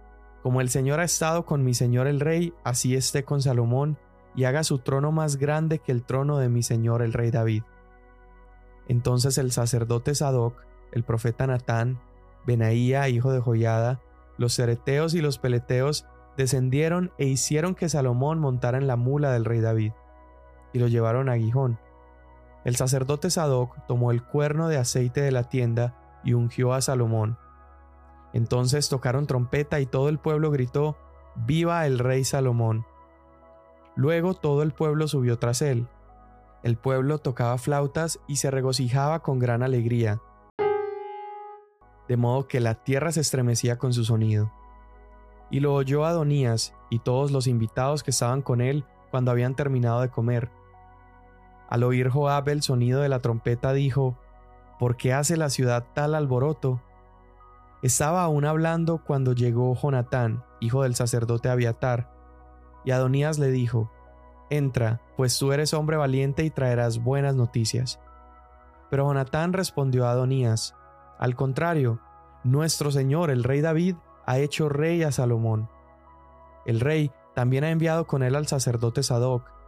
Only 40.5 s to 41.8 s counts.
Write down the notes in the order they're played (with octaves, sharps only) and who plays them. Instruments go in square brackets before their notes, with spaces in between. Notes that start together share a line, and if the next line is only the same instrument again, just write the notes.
[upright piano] G4 G#4